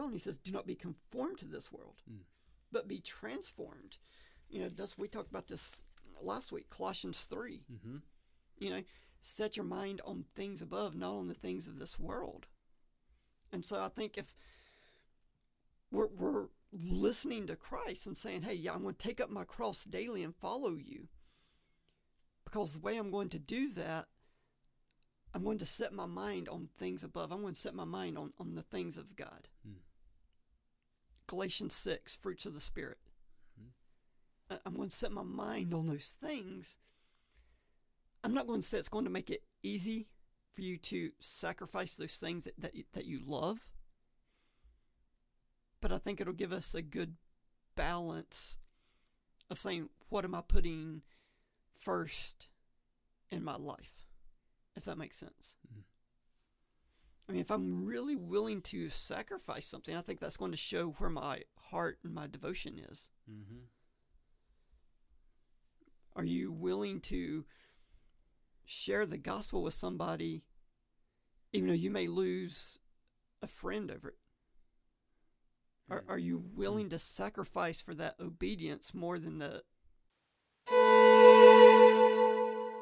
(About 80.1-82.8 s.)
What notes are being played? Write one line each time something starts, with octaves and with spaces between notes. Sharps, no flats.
A3 B4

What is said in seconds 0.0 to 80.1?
on. He says, "Do not be conformed to this world, hmm. but be transformed." You know, that's we talked about this last week, Colossians 3 Mm-hmm. You know, set your mind on things above, not on the things of this world. And so I think if we're, we're listening to Christ and saying, hey, yeah, I'm going to take up my cross daily and follow you, because the way I'm going to do that, I'm going to set my mind on things above. I'm going to set my mind on, on the things of God. Hmm. Galatians 6, fruits of the Spirit. I'm going to set my mind on those things. I'm not going to say it's going to make it easy for you to sacrifice those things that, that, you- that you love. But I think it'll give us a good balance of saying, what am I putting first in my life? If that makes sense. I mean, if I'm really willing to sacrifice something, I think that's going to show where my heart and my devotion is. Mm-hmm. Are you willing to share the gospel with somebody, even though you may lose a friend over it? Are, are you willing to sacrifice for that obedience more than the